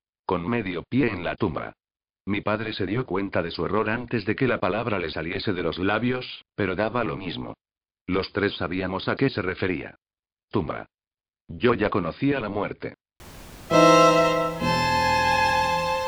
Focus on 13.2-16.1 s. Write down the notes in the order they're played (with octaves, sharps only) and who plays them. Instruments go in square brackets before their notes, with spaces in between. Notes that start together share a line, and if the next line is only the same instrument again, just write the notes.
[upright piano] E3 D#4 [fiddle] C5 A#5 [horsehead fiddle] E5
[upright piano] E1 [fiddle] C5 A5 [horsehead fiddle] G#5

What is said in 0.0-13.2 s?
Con medio pie en la tumba. Mi padre se dio cuenta de su error antes de que la palabra le saliese de los labios, pero daba lo mismo. Los tres sabíamos a qué se refería. Tumba. Yo ya conocía la muerte.